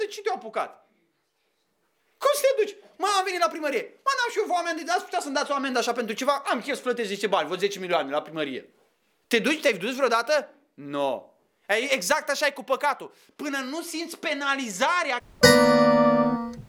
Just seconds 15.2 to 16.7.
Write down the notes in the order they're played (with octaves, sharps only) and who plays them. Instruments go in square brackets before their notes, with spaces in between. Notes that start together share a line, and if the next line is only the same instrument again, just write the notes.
[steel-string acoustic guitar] D#3 B3 [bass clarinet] A#3 [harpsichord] B4 A#5 [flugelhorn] D5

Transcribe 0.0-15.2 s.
de ce te-au apucat? Cum să te duci? Mă, am venit la primărie. Mă, n-am și eu o amendă, ați putea să-mi dați o amendă așa pentru ceva? Am chef să plătesc 10 bani, vă 10 milioane la primărie. Te duci, te-ai dus vreodată? Nu. No. Exact așa e cu păcatul. Până nu simți penalizarea